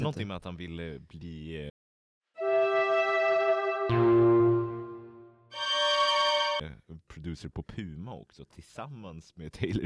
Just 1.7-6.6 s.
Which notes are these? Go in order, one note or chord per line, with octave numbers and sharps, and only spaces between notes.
G4 E5
A#2 F4
D5 A#5 C#6 G6